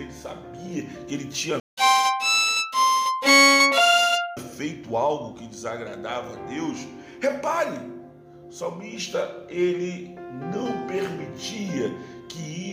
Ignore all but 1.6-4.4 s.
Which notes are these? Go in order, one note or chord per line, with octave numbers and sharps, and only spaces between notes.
G5 C6
E6
C6
C#4 C#6
F5 F6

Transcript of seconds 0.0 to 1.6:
ele sabia que ele tinha